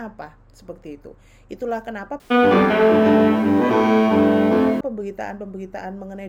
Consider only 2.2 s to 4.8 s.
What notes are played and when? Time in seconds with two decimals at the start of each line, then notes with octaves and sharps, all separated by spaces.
2.30 B3
2.43 G2
2.50 F2 G3
2.70 A3
2.90 G2
2.98 A2
3.05 G2
3.17 G2
3.33 A2
3.44 G2
3.60 B2
3.70 A2 A3
4.10 G2
4.50 F2